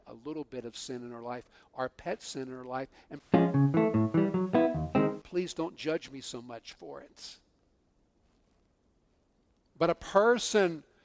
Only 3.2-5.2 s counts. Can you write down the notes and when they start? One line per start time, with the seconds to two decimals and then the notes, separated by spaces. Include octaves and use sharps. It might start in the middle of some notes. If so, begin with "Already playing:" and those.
3.34 F3 G#3 C#4 F4
3.54 C#3
3.74 E3 A3
3.94 A2
4.14 E3 G3
4.34 F#3
4.54 B3 E4
4.74 D#2
4.95 D#3 G#3 C4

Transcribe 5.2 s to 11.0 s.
please don't judge me so much for it. But a person